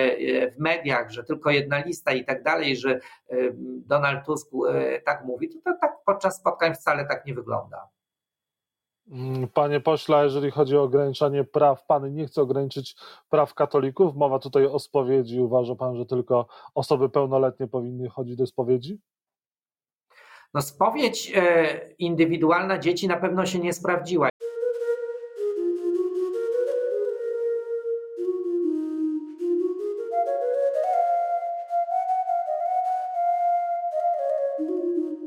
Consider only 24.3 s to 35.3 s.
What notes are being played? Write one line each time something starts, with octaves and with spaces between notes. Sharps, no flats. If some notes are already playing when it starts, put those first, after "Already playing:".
A#4
B4
B4
A#4
G#4
F4
F4
F#4
F#4
A#4
B4
C#5
B4
G#4
B4
A#4
F4
F#4
F4
D#4
F4
F#4
G#4
A#4
F5
C#5
B4
C#5
D#5
F#5
F5
F5
F#5
F#5
F5
D#5
F5
F#5
F#5
F5
D#5
F5
D#5
C#5
D#5
C#5
D#4
F#4
F4
D#4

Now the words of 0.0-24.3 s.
w mediach, że tylko jedna lista i tak dalej, że Donald Tusk e, tak mówi, to, to tak podczas spotkań wcale tak nie wygląda. Mm, panie pośle, jeżeli chodzi o ograniczanie praw, pan nie chce ograniczyć praw katolików. Mowa tutaj o spowiedzi. Uważa pan, że tylko osoby pełnoletnie powinny chodzić do spowiedzi? No spowiedź e, indywidualna dzieci na pewno się nie sprawdziła.